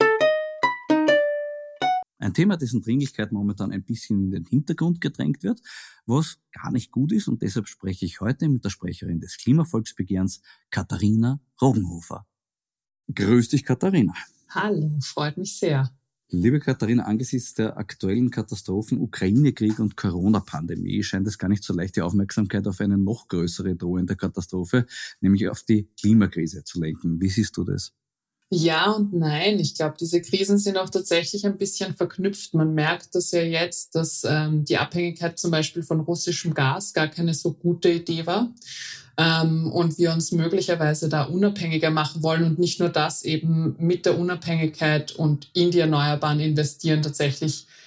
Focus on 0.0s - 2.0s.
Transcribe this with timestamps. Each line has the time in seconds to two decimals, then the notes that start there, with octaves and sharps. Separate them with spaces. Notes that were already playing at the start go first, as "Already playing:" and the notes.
0.01 A4
0.21 D#5
0.63 B5
0.90 D#4
1.08 D5
1.82 F#5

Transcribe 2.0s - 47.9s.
Ein Thema, dessen Dringlichkeit momentan ein bisschen in den Hintergrund gedrängt wird, was gar nicht gut ist und deshalb spreche ich heute mit der Sprecherin des Klimavolksbegehrens, Katharina Rogenhofer. Grüß dich, Katharina. Hallo, freut mich sehr. Liebe Katharina, angesichts der aktuellen Katastrophen Ukraine-Krieg und Corona-Pandemie scheint es gar nicht so leicht, die Aufmerksamkeit auf eine noch größere drohende Katastrophe, nämlich auf die Klimakrise zu lenken. Wie siehst du das? Ja und nein. Ich glaube, diese Krisen sind auch tatsächlich ein bisschen verknüpft. Man merkt das ja jetzt, dass ähm, die Abhängigkeit zum Beispiel von russischem Gas gar keine so gute Idee war ähm, und wir uns möglicherweise da unabhängiger machen wollen und nicht nur das eben mit der Unabhängigkeit und in die Erneuerbaren investieren tatsächlich